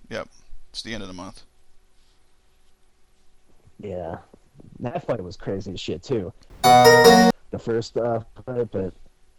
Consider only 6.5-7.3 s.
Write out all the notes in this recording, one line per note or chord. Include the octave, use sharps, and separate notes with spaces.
B2 F#5
A#4
F#3 A#3 A#4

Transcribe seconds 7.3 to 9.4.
The first uh fight, but